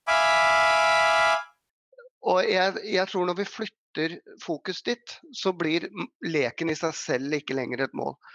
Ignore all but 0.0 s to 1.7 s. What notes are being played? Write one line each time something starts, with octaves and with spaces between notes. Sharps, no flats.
E5 F5 G#5 B5 D6